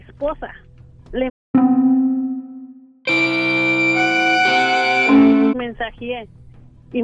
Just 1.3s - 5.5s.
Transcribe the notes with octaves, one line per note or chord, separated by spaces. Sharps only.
B3 C4
E4 C5 D7
F#5
G4 C5
A3 C#4